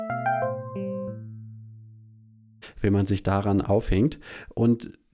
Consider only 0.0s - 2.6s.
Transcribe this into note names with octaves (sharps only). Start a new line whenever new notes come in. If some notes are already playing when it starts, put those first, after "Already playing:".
Already playing: A3 E5
B2 F5
G5
A2 C5
G3
A2